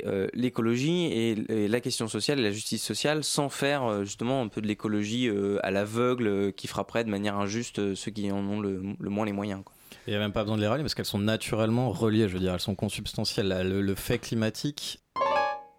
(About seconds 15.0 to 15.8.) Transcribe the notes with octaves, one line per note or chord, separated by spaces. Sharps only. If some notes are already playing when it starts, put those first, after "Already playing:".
C#5 D5 G#5 A5 C6